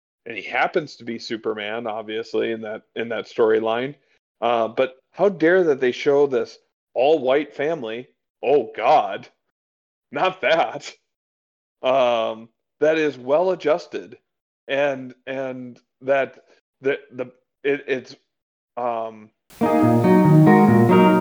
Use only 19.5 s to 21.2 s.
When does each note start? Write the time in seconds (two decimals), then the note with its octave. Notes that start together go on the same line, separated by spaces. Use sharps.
19.61 A#3 D#4 G#4
19.83 A#2
20.04 F#3 D#4
20.25 D#3
20.47 G#3 F#4 A#4
20.68 A#2
20.89 F#3 D#4 A#4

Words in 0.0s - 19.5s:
and he happens to be Superman, obviously in that in that storyline. Uh, but how dare that they show this all white family? Oh God, not that. Um, that is well adjusted, and and that the the it, it's um